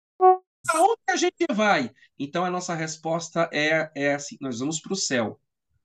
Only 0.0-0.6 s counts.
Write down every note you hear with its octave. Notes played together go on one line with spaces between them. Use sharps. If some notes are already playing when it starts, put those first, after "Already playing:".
F#4